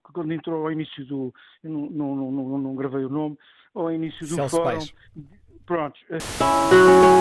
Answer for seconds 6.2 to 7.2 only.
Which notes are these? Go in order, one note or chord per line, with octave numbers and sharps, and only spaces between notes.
C#4 E4
F#3 F#4
C#4
C#4 C#5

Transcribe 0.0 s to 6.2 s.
que quando entrou ao início do, não, não, não, não gravei o nome, ao início do Celso fórum, Pais pronto,